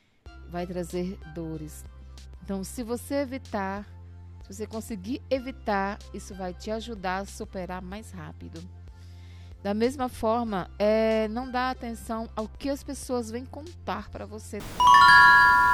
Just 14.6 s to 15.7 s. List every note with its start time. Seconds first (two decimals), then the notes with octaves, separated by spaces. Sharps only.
14.80 B5
14.87 C#6
14.94 A6
15.01 F6
15.08 G#6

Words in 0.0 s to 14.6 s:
vai trazer dores. Então, se você evitar, se você conseguir evitar, isso vai te ajudar a superar mais rápido. Da mesma forma, é, não dá atenção ao que as pessoas vêm contar para você